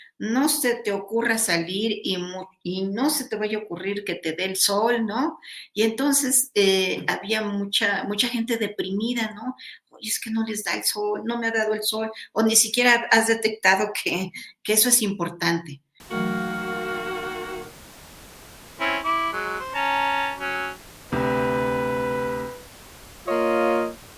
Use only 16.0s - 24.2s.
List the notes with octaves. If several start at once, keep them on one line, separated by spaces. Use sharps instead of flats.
D#3 E3 F#3 A3 A#3 F#4 F5
C4 C#4 E4
E4 D6
F#3 G#3
C5
C#4 A5 A#5
F#3 C#4
D2 C3 B4
A#3 F4 C#5 D#5